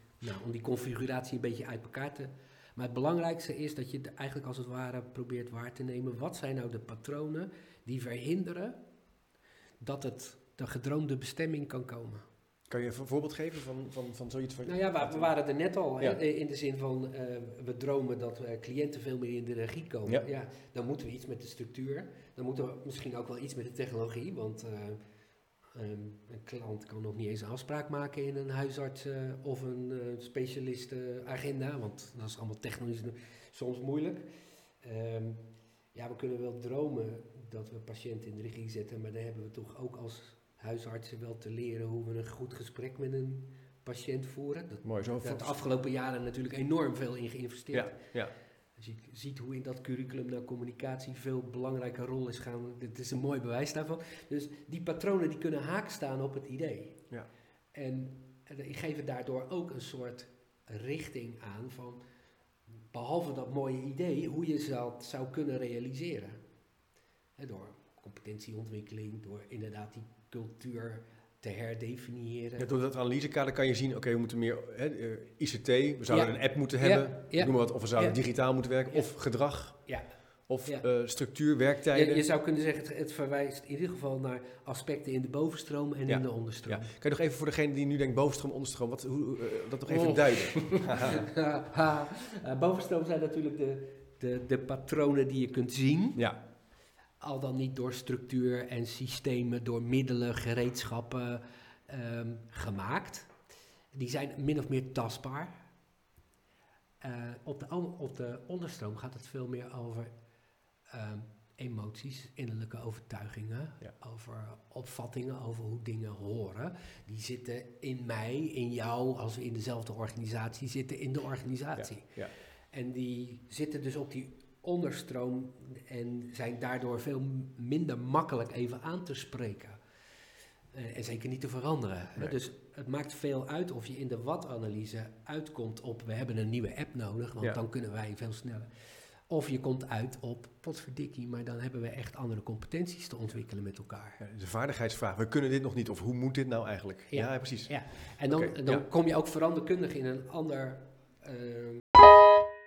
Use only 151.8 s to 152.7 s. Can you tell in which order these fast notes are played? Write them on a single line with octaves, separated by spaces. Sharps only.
B5 G#4 D#5